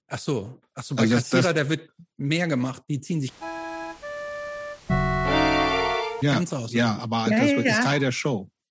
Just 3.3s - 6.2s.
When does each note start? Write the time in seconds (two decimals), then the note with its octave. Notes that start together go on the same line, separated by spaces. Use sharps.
3.42 E4 G#5
4.03 D5
4.90 D#1 C#3 F#3 F#4 E5
5.25 C#4 D#4 A4 F5 D6
5.73 A#4